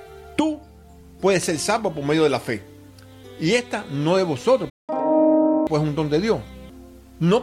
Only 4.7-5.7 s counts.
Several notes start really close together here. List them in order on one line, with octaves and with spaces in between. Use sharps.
D#4 C4 D#3 D3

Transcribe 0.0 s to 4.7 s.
tú puedes ser salvo por medio de la fe. Y esta no de vosotros,